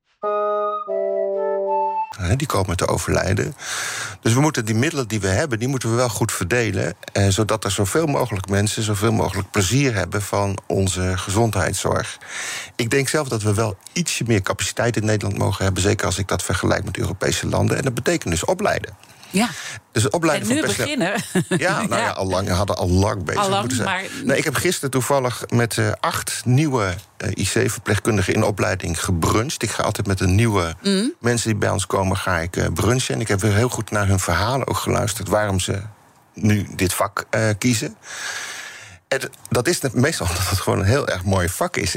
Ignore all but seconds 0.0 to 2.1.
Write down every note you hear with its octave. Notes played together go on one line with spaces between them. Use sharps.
G#3 D#6
G3 E5
A4
A5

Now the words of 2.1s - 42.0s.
Hè? Die komen te overlijden. Dus we moeten die middelen die we hebben, die moeten we wel goed verdelen. Eh, zodat er zoveel mogelijk mensen zoveel mogelijk plezier hebben van onze gezondheidszorg. Ik denk zelf dat we wel ietsje meer capaciteit in Nederland mogen hebben. Zeker als ik dat vergelijk met Europese landen. En dat betekent dus opleiden. Ja. Dus het opleiden En nu van personeel- beginnen. Ja, nou ja, al lang, hadden al lang bezig moeten zijn. maar- Nee, ik heb gisteren toevallig met eh, acht nieuwe eh, IC-verpleegkundigen in opleiding gebruncht. Ik ga altijd met een nieuwe Mm. mensen die bij ons komen, ga ik eh, brunchen. En ik heb weer heel goed naar hun verhalen ook geluisterd waarom ze nu dit vak kiezen. Dat is net meestal omdat het gewoon een heel erg mooi vak is.